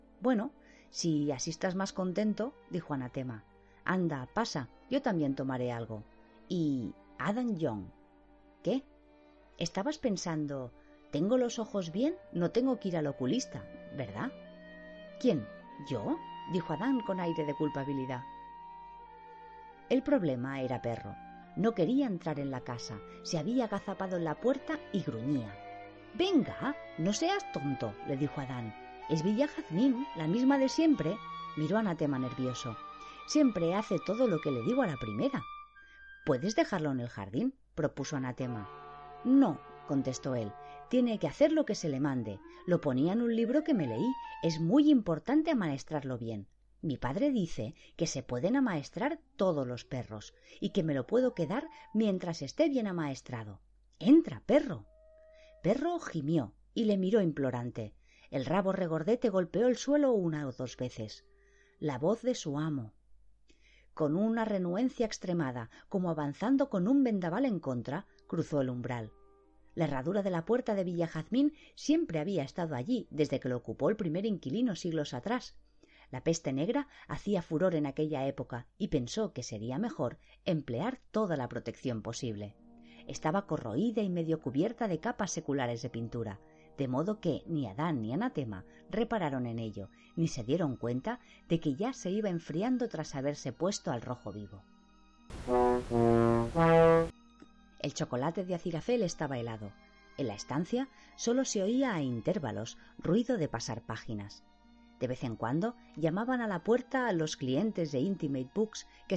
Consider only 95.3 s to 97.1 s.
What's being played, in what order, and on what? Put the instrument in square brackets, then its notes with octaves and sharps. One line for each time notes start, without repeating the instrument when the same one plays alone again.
[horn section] B2
A#2
E3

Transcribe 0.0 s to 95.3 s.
Bueno, si así estás más contento, dijo Anatema. Anda, pasa, yo también tomaré algo. Y Adam Young. ¿Qué? Estabas pensando, tengo los ojos bien, no tengo que ir al oculista, ¿verdad? ¿Quién? ¿Yo? dijo Adán con aire de culpabilidad. El problema era perro. No quería entrar en la casa, se había agazapado en la puerta y gruñía. Venga, no seas tonto, le dijo Adán. Es Villa Jazmín, la misma de siempre. Miró a Anatema nervioso. Siempre hace todo lo que le digo a la primera. ¿Puedes dejarlo en el jardín? propuso Anatema. No, contestó él. Tiene que hacer lo que se le mande. Lo ponía en un libro que me leí. Es muy importante amaestrarlo bien. Mi padre dice que se pueden amaestrar todos los perros y que me lo puedo quedar mientras esté bien amaestrado. Entra, perro. Perro gimió y le miró implorante. El rabo regordete golpeó el suelo una o dos veces. La voz de su amo. Con una renuencia extremada, como avanzando con un vendaval en contra, cruzó el umbral. La herradura de la puerta de Villa Jazmín siempre había estado allí desde que lo ocupó el primer inquilino siglos atrás. La peste negra hacía furor en aquella época y pensó que sería mejor emplear toda la protección posible. Estaba corroída y medio cubierta de capas seculares de pintura, de modo que ni Adán ni Anatema repararon en ello, ni se dieron cuenta de que ya se iba enfriando tras haberse puesto al rojo vivo.